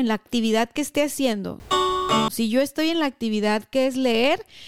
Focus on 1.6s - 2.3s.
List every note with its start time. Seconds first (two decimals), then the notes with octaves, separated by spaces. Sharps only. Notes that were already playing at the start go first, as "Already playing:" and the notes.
1.71 D4 F#4
2.09 D3 A3 D4